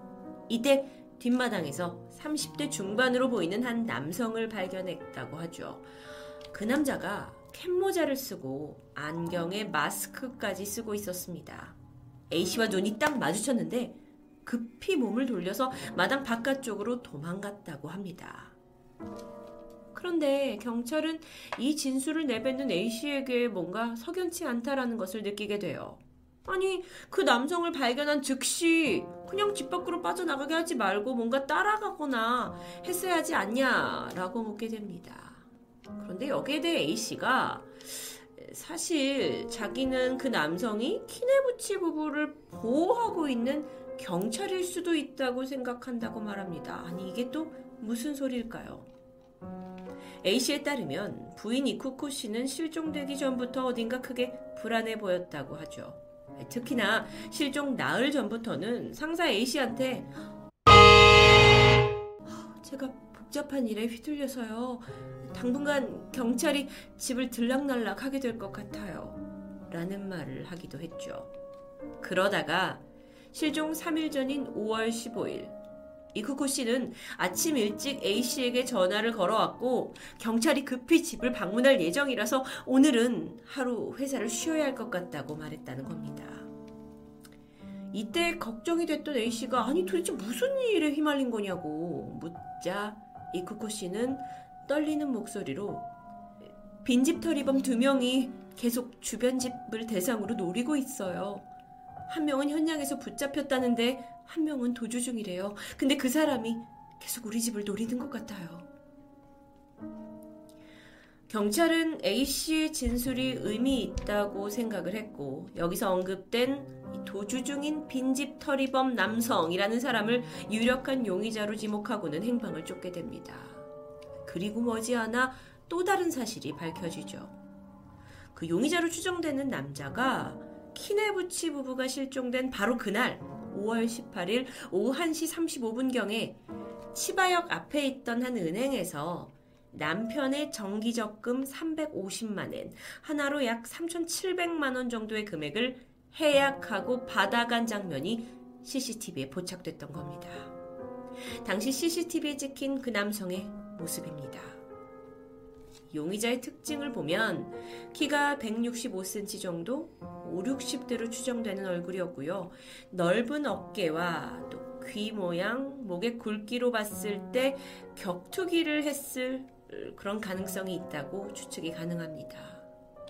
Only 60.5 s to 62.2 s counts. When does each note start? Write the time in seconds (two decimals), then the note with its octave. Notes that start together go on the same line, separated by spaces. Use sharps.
60.67 C2 G#2 B2 G#4 A#4 C5 D#5 D#6